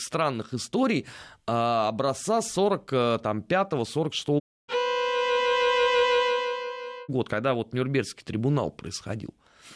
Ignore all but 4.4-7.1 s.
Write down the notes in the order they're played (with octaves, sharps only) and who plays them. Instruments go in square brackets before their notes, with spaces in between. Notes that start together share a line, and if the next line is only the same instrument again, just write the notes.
[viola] B4 C5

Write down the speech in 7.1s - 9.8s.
года, когда вот Нюрнбергский трибунал происходил.